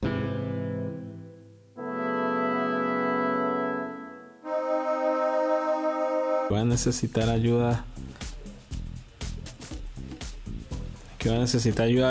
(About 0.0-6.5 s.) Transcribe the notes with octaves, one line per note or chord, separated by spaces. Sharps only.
G#2 C3 E3
F#2 C#3 A3 B3 E4
C4 D#4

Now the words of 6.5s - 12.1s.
voy a necesitar ayuda, aquí voy a necesitar ayuda